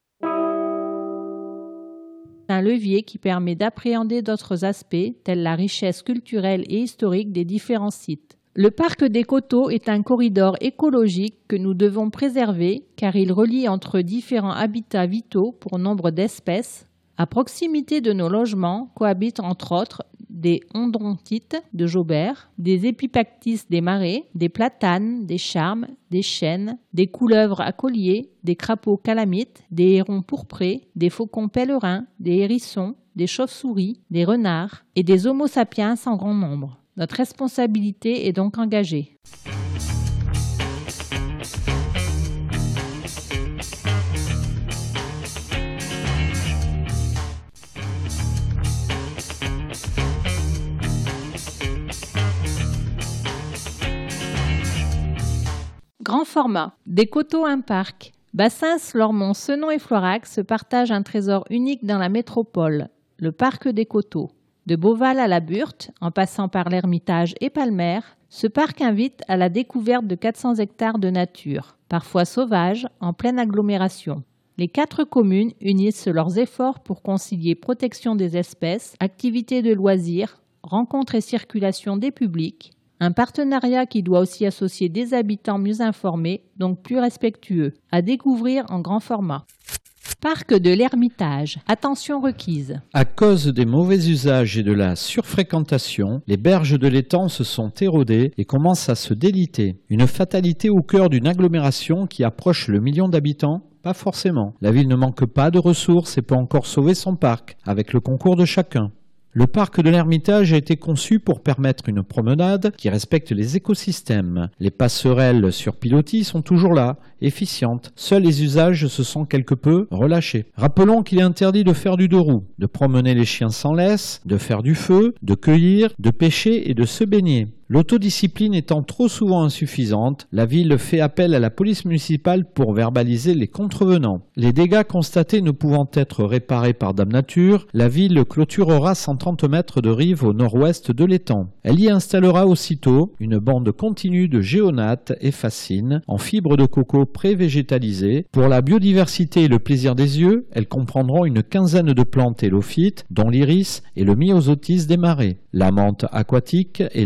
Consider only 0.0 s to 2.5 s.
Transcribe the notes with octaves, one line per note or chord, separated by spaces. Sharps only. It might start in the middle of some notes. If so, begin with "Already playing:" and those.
G3 E4 E5 D#6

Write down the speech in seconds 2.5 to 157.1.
un levier qui permet d'appréhender d'autres aspects, tels la richesse culturelle et historique des différents sites. Le parc des coteaux est un corridor écologique que nous devons préserver car il relie entre différents habitats vitaux pour nombre d'espèces, à proximité de nos logements cohabitent entre autres des ondrontites de Jaubert, des épipactis des marais, des platanes, des charmes, des chênes, des couleuvres à collier, des crapauds calamites, des hérons pourprés, des faucons pèlerins, des hérissons, des chauves-souris, des renards et des homo sapiens en grand nombre. Notre responsabilité est donc engagée. Grand format. Des coteaux, un parc. Bassins, Lormont, Senon et Florac se partagent un trésor unique dans la métropole, le parc des coteaux. De Beauval à la Burte, en passant par l'Ermitage et Palmer, ce parc invite à la découverte de 400 hectares de nature, parfois sauvage, en pleine agglomération. Les quatre communes unissent leurs efforts pour concilier protection des espèces, activités de loisirs, rencontres et circulation des publics, un partenariat qui doit aussi associer des habitants mieux informés, donc plus respectueux, à découvrir en grand format. Parc de l'Ermitage. Attention requise. À cause des mauvais usages et de la surfréquentation, les berges de l'étang se sont érodées et commencent à se déliter. Une fatalité au cœur d'une agglomération qui approche le million d'habitants? Pas forcément. La ville ne manque pas de ressources et peut encore sauver son parc, avec le concours de chacun. Le parc de l'Ermitage a été conçu pour permettre une promenade qui respecte les écosystèmes. Les passerelles sur pilotis sont toujours là, efficientes. Seuls les usages se sont quelque peu relâchés. Rappelons qu'il est interdit de faire du deux roues, de promener les chiens sans laisse, de faire du feu, de cueillir, de pêcher et de se baigner. L'autodiscipline étant trop souvent insuffisante, la ville fait appel à la police municipale pour verbaliser les contrevenants. Les dégâts constatés ne pouvant être réparés par Dame Nature, la ville clôturera 130 mètres de rive au nord-ouest de l'étang. Elle y installera aussitôt une bande continue de géonates et fascines en fibres de coco pré-végétalisées. Pour la biodiversité et le plaisir des yeux, elles comprendront une quinzaine de plantes hélophytes, dont l'iris et le myosotis des marais, la menthe aquatique et